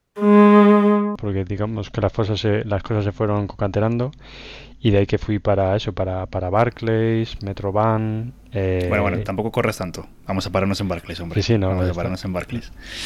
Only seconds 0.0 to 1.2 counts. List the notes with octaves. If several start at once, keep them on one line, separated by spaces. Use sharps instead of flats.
G#3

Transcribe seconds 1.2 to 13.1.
Porque digamos que las cosas se, las cosas se fueron concatenando y de ahí que fui para eso, para, para Barclays, Metroban. Eh... Bueno, bueno, tampoco corres tanto. Vamos a pararnos en Barclays, hombre. Sí, sí, no. Vamos a pararnos en Barclays.